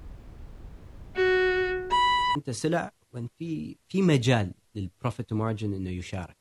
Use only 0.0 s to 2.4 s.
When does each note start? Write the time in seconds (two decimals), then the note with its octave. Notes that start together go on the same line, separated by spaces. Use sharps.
1.16 F#4
1.91 B5